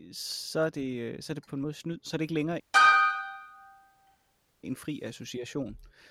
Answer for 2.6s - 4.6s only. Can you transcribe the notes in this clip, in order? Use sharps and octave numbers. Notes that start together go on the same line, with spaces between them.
G5 D#6 F#6 G6